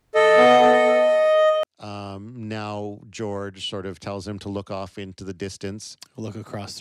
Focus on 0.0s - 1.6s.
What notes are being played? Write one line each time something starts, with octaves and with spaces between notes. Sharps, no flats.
A4 D#5
B3
A4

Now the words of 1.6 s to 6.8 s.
um, now George sort of tells him to look off into the distance Look across